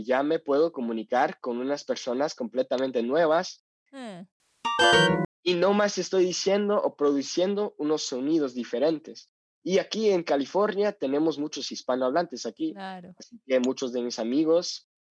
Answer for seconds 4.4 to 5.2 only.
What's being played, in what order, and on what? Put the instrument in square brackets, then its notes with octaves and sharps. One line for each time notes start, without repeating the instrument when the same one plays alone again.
[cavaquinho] A#5 D6
[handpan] F4 B4 [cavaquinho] D5 F5 A5 [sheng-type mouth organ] G6
[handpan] D#3 E3 F#3 [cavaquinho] A#4 C#5
[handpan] G3